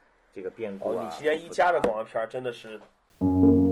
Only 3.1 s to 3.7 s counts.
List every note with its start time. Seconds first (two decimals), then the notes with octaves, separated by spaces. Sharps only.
3.21 F#2
3.43 A#3